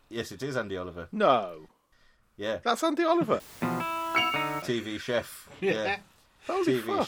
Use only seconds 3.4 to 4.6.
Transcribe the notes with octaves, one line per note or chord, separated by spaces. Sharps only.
E2 B2 F3
E4
E6 C#7 F7
D3 D#4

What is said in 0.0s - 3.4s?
Yes, it is Andi Oliver. No, Yeah, that's Andi Oliver.